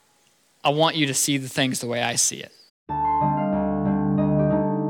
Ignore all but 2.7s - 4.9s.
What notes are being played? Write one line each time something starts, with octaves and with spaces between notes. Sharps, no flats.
D2 A5
C6
D3 G3 C4 D#5
F5
D2
D3 G3 C4
D2 D#5
G4
D3 A3 D#4